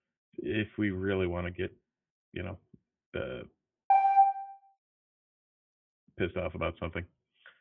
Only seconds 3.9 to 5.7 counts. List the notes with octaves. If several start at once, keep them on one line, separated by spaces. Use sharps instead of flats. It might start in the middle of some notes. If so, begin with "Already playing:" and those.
Already playing: G5